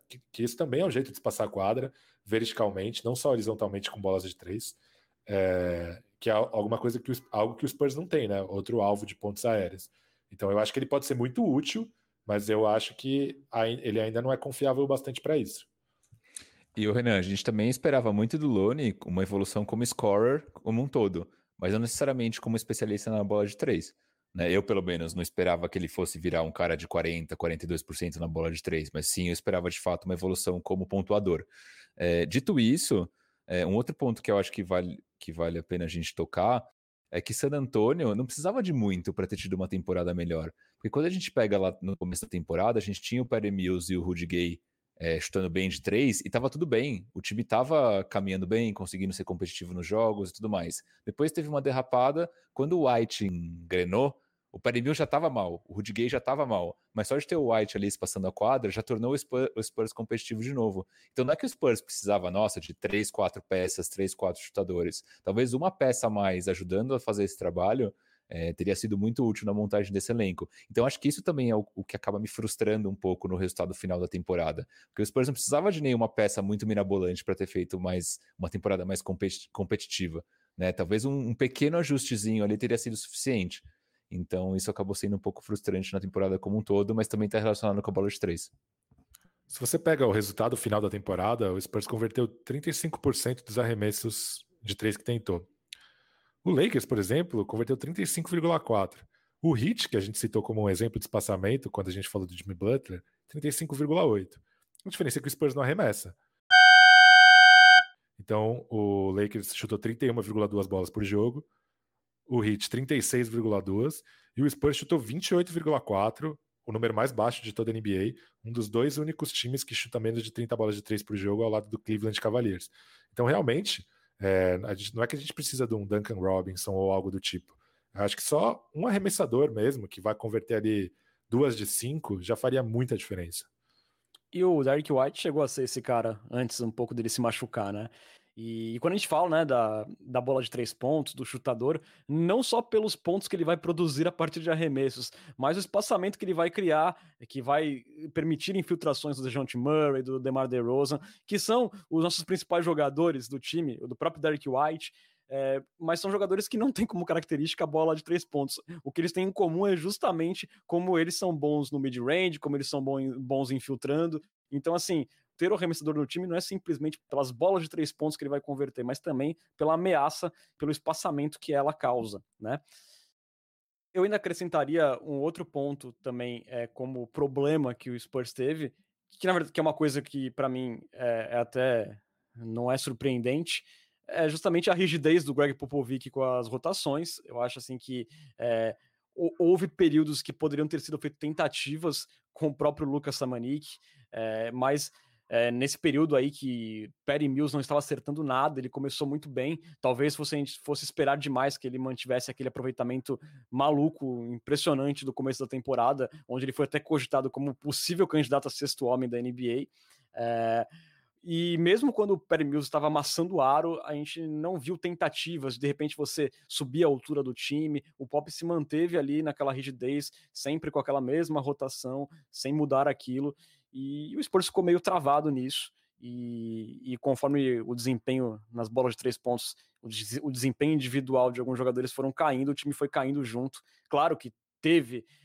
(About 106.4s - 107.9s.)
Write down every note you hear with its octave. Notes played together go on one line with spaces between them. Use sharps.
F#5 G6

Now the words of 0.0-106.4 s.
Que, que, isso também é um jeito de passar a quadra verticalmente, não só horizontalmente com bolas de três, é, que é alguma coisa que os, algo que os Spurs não tem, né? Outro alvo de pontes aéreas. Então eu acho que ele pode ser muito útil, mas eu acho que ele ainda não é confiável bastante para isso. E o Renan, a gente também esperava muito do Lone uma evolução como scorer como um todo mas não necessariamente como especialista na bola de três. Né? Eu, pelo menos, não esperava que ele fosse virar um cara de 40%, 42% na bola de três, mas sim eu esperava de fato uma evolução como pontuador. É, dito isso, é, um outro ponto que eu acho que vale, que vale a pena a gente tocar é que San Antonio não precisava de muito para ter tido uma temporada melhor. Porque quando a gente pega lá no começo da temporada, a gente tinha o Perry Mills e o Rudy Gay é, chutando bem de três e tava tudo bem. O time tava caminhando bem, conseguindo ser competitivo nos jogos e tudo mais. Depois teve uma derrapada. Quando o White engrenou, o Perry já tava mal, o Rudy Gay já tava mal, mas só de ter o White ali passando a quadra já tornou o Spurs, o Spurs, competitivo de novo. Então não é que o Spurs precisava, nossa, de três, quatro peças, três, quatro chutadores. Talvez uma peça a mais ajudando a fazer esse trabalho é, teria sido muito útil na montagem desse elenco. Então acho que isso também é o, o, que acaba me frustrando um pouco no resultado final da temporada, porque o Spurs não precisava de nenhuma peça muito mirabolante para ter feito mais uma temporada mais competi competitiva, né? Talvez um, um pequeno ajustezinho ali teria sido suficiente. Então isso acabou sendo um pouco frustrante na temporada como um todo, mas também está relacionado com a bola de três. Se você pega o resultado final da temporada, o Spurs converteu 35% dos arremessos de três que tentou. O Lakers, por exemplo, converteu 35,4. O Heat, que a gente citou como um exemplo de espaçamento quando a gente falou do Jimmy Butler, 35,8. A diferença é que o Spurs não arremessa.